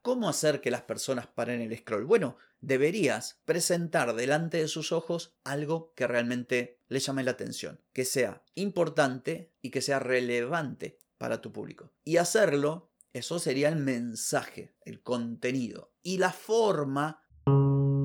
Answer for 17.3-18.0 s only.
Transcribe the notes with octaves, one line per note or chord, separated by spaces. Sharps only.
C#3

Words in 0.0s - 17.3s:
¿Cómo hacer que las personas paren el scroll? Bueno, deberías presentar delante de sus ojos algo que realmente le llame la atención, que sea importante y que sea relevante para tu público. Y hacerlo eso sería el mensaje, el contenido. Y la forma